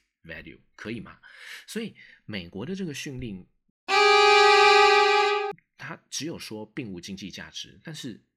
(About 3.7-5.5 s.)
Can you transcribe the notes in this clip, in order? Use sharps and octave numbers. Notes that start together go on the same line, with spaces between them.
G4 G#4